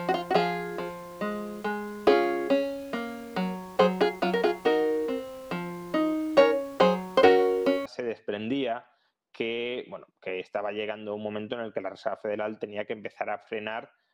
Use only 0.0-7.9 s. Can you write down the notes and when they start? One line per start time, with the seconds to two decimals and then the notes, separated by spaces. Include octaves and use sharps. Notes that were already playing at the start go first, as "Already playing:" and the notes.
Already playing: F3
0.09 F#4
0.14 F4
0.31 F#4
0.34 F3 F4 G#4
0.78 F3
1.21 G#3
1.64 G#3
2.07 C#4 F4 G#4
2.50 C#4
2.93 A#3
3.36 F#3
3.79 F#3 G#4 C5
4.01 F4 G#4
4.22 F#3 F4
4.34 A#4
4.44 F4 G#4
4.65 D#4 F#4 A#4
5.08 C4
5.51 F3
5.94 D#4
6.37 C#4 A#4 C#5
6.80 F#3 G#4 C5
7.17 C5
7.23 C#4 F#4 A#4
7.66 C#4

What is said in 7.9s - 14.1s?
se desprendía que, bueno, que estaba llegando un momento en el que la Reserva Federal tenía que empezar a frenar